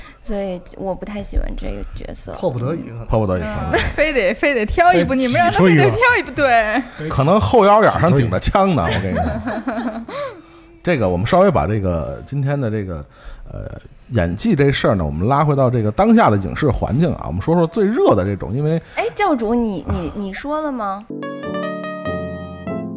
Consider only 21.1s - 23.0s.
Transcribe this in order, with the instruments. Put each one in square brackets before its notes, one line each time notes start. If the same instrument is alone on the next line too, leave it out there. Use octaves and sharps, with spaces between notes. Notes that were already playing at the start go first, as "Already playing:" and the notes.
Already playing: [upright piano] D3 G3 B3 E4 A4
[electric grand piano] C#5
[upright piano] D3 F#3 A3 D4 [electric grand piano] D5
[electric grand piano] D5
D#5
D#5
[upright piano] F2 C#3 F#3 A3 [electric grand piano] D#5
[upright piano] A2 F3 G#3 C4 [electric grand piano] E5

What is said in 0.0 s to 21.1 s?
所以我不太喜欢这个角色。迫不得已。迫不得已，嗯， 非得非得挑一部，你们让他非得挑一部，对，可能后腰眼上顶着枪呢。我跟你说，这个我们稍微把这个今天的这个呃演技这事儿呢，我们拉回到这个当下的影视环境啊，我们说说最热的这种，因为哎，教主，你你你说了吗？